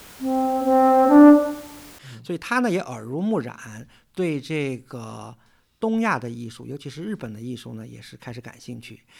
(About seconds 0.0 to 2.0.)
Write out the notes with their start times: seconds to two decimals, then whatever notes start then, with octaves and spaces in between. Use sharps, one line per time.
0.20 C4
0.64 C4
1.08 D4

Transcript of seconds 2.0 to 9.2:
所以他呢也耳濡目染，对这个东亚的艺术，尤其是日本的艺术呢，也是开始感兴趣。